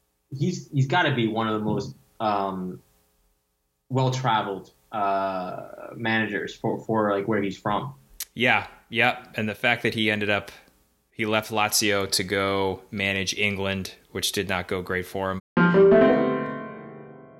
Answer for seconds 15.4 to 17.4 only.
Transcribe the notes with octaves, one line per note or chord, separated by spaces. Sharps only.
F3
G3
A3
C4
B3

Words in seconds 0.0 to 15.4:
he's he's got to be one of the most um well traveled uh managers for for like where he's from. Yeah, yeah, and the fact that he ended up he left Lazio to go manage England, which did not go great for him.